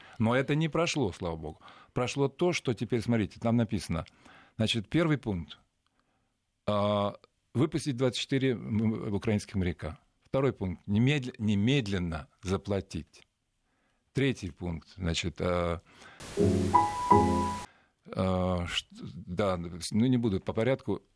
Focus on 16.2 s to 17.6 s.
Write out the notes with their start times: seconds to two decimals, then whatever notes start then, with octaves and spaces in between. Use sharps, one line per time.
16.37 F#2 F3 G#3
16.73 G#5 B5
17.11 F2 F3 G#3 G#5 B5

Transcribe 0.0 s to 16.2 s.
Но это не прошло, слава богу. Прошло то, что теперь, смотрите, там написано. Значит, первый пункт. А, выпустить 24 украинских моряка. Второй пункт. Немедля, немедленно заплатить. Третий пункт. Значит, э,